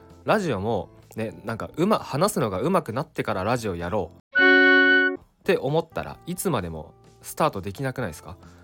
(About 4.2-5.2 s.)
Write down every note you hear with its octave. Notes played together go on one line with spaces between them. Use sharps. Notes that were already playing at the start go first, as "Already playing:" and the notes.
C#4 F#4 F#6